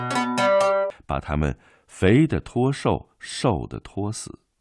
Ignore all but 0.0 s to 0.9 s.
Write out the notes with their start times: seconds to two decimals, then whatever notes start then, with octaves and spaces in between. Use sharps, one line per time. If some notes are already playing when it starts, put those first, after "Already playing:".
Already playing: B2
0.11 C#4
0.15 B3
0.38 G3 B3
0.61 G4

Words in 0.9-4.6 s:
把他们肥的拖瘦，瘦的拖死，